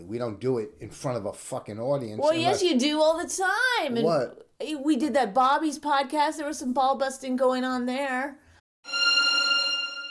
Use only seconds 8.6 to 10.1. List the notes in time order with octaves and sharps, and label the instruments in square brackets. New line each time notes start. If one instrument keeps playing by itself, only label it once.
[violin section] F6